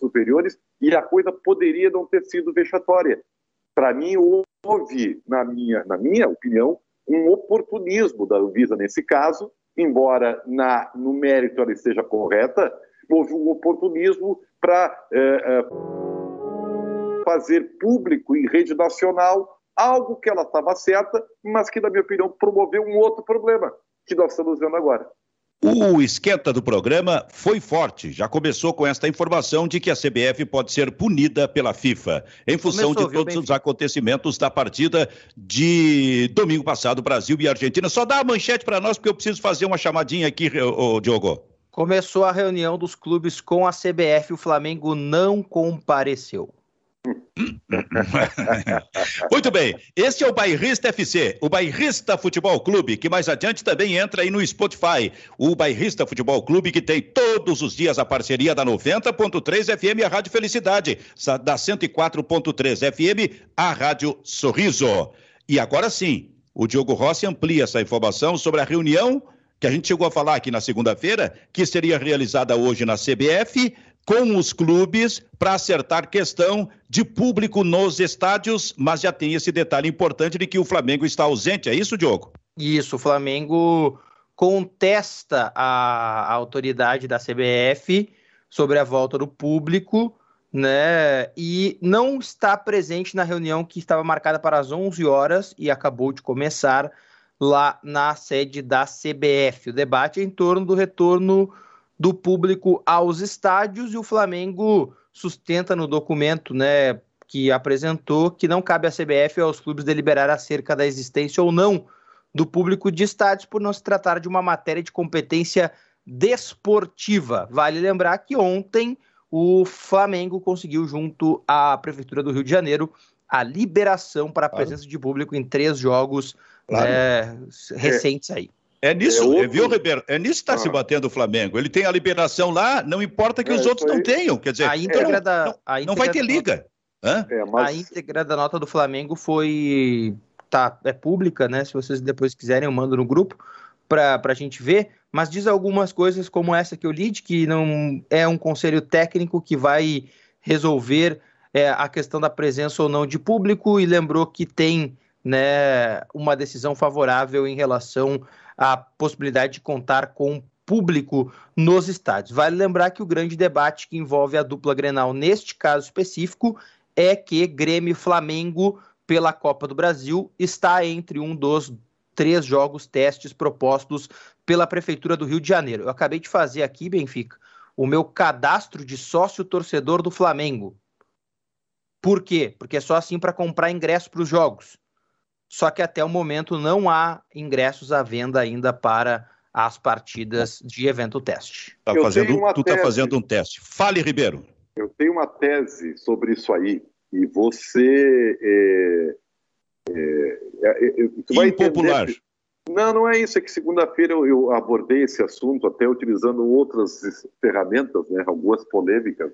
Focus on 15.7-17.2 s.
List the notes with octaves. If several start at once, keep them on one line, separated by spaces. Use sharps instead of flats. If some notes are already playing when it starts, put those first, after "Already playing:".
Already playing: F#2 C#3 E3
F#4
F#2 D3 G#3 G#4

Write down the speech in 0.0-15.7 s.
superiores e a coisa poderia não ter sido vexatória. Para mim, houve, na minha, na minha opinião, um oportunismo da Anvisa nesse caso, embora na, no mérito ela esteja correta, houve um oportunismo para é, é,